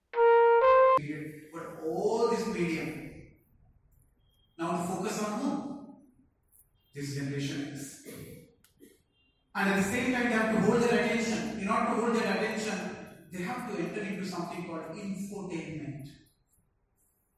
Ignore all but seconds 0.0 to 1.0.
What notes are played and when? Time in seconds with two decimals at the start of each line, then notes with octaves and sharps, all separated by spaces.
0.16 A#4
0.61 C5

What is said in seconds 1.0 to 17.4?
period but all this medium now focus on whom this generation is and at the same time, they have to hold their attention. In order to hold their attention, they have to enter into something called infotainment.